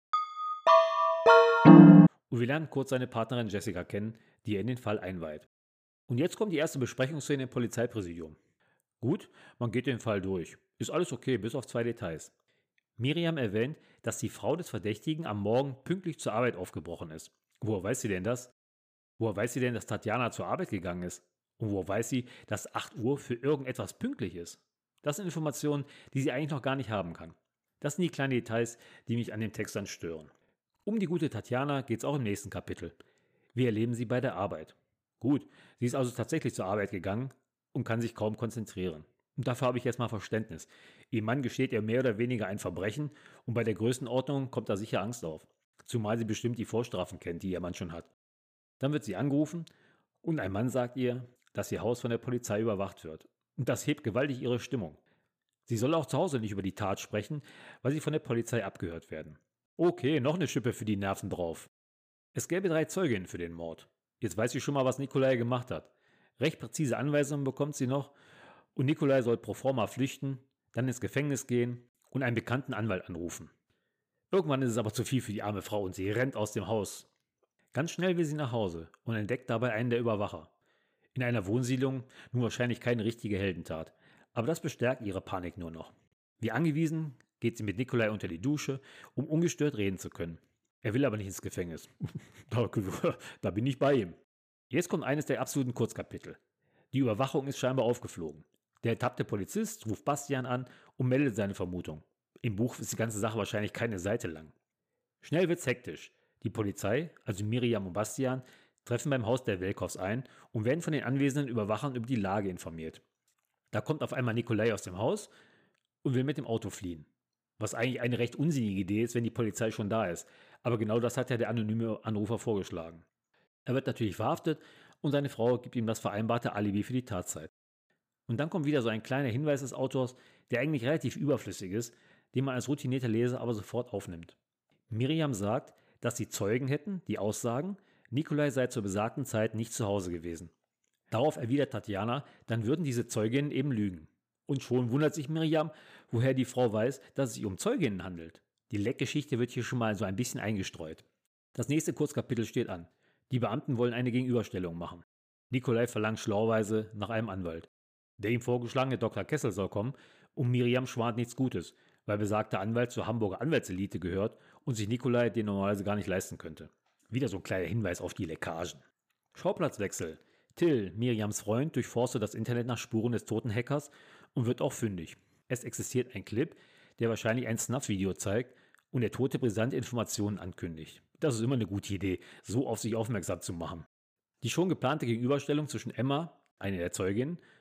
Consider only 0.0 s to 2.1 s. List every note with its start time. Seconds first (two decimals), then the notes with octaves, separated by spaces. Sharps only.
0.13 D#6
0.67 E5 B5 C#6 D6
1.26 A#4 E5 A#5 C#6 F6
1.65 E3 F#3 G3 A#3 D4 E4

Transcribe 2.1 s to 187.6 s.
und wir lernen kurz seine Partnerin Jessica kennen, die er in den Fall einweiht. Und jetzt kommt die erste Besprechungsszene im Polizeipräsidium. Gut, man geht den Fall durch. Ist alles okay, bis auf zwei Details. Miriam erwähnt, dass die Frau des Verdächtigen am Morgen pünktlich zur Arbeit aufgebrochen ist. Woher weiß sie denn das? Woher weiß sie denn, dass Tatjana zur Arbeit gegangen ist? Und woher weiß sie, dass 8 Uhr für irgendetwas pünktlich ist? Das sind Informationen, die sie eigentlich noch gar nicht haben kann. Das sind die kleinen Details, die mich an dem Text dann stören. Um die gute Tatjana geht es auch im nächsten Kapitel. Wir erleben sie bei der Arbeit. Gut, sie ist also tatsächlich zur Arbeit gegangen und kann sich kaum konzentrieren. Und dafür habe ich jetzt mal Verständnis. Ihr Mann gesteht ihr mehr oder weniger ein Verbrechen und bei der Größenordnung kommt da sicher Angst auf. Zumal sie bestimmt die Vorstrafen kennt, die ihr Mann schon hat. Dann wird sie angerufen und ein Mann sagt ihr, dass ihr Haus von der Polizei überwacht wird. Und das hebt gewaltig ihre Stimmung. Sie soll auch zu Hause nicht über die Tat sprechen, weil sie von der Polizei abgehört werden. Okay, noch eine Schippe für die Nerven drauf. Es gäbe drei Zeuginnen für den Mord. Jetzt weiß sie schon mal, was Nikolai gemacht hat. Recht präzise Anweisungen bekommt sie noch und Nikolai soll pro forma flüchten, dann ins Gefängnis gehen und einen bekannten Anwalt anrufen. Irgendwann ist es aber zu viel für die arme Frau und sie rennt aus dem Haus. Ganz schnell will sie nach Hause und entdeckt dabei einen der Überwacher. In einer Wohnsiedlung nun wahrscheinlich keine richtige Heldentat. Aber das bestärkt ihre Panik nur noch. Wie angewiesen geht sie mit Nikolai unter die Dusche, um ungestört reden zu können. Er will aber nicht ins Gefängnis. da, da bin ich bei ihm. Jetzt kommt eines der absoluten Kurzkapitel. Die Überwachung ist scheinbar aufgeflogen. Der ertappte Polizist ruft Bastian an und meldet seine Vermutung. Im Buch ist die ganze Sache wahrscheinlich keine Seite lang. Schnell wird's hektisch. Die Polizei, also Miriam und Bastian, treffen beim Haus der Welkows ein und werden von den anwesenden Überwachern über die Lage informiert. Da kommt auf einmal Nikolai aus dem Haus und will mit dem Auto fliehen. Was eigentlich eine recht unsinnige Idee ist, wenn die Polizei schon da ist. Aber genau das hat ja der anonyme Anrufer vorgeschlagen. Er wird natürlich verhaftet und seine Frau gibt ihm das vereinbarte Alibi für die Tatzeit. Und dann kommt wieder so ein kleiner Hinweis des Autors, der eigentlich relativ überflüssig ist, den man als routinierter Leser aber sofort aufnimmt. Miriam sagt, dass sie Zeugen hätten, die aussagen, Nikolai sei zur besagten Zeit nicht zu Hause gewesen. Darauf erwidert Tatjana, dann würden diese Zeuginnen eben lügen. Und schon wundert sich Miriam, woher die Frau weiß, dass es sich um Zeuginnen handelt. Die Leckgeschichte wird hier schon mal so ein bisschen eingestreut. Das nächste Kurzkapitel steht an. Die Beamten wollen eine Gegenüberstellung machen. Nikolai verlangt schlauweise nach einem Anwalt. Der ihm vorgeschlagene Dr. Kessel soll kommen und Miriam schwant nichts Gutes, weil besagter Anwalt zur Hamburger Anwaltselite gehört und sich Nikolai den normalerweise gar nicht leisten könnte. Wieder so ein kleiner Hinweis auf die Leckagen. Schauplatzwechsel. Till, Miriams Freund, durchforstet das Internet nach Spuren des toten Hackers und wird auch fündig. Es existiert ein Clip, der wahrscheinlich ein Snuff-Video zeigt und der Tote brisante Informationen ankündigt. Das ist immer eine gute Idee, so auf sich aufmerksam zu machen. Die schon geplante Gegenüberstellung zwischen Emma, eine der Zeuginnen,